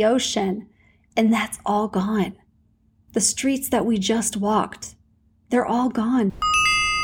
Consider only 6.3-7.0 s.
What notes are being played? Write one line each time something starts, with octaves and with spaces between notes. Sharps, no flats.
D#6
E7
C7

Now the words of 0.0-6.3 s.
ocean. And that's all gone. The streets that we just walked, they're all gone.